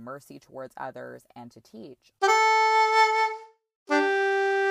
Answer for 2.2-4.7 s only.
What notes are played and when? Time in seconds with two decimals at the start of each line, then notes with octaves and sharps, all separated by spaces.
2.23 G4
2.28 A4
3.90 D4 G4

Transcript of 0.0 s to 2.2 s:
mercy towards others, and to teach,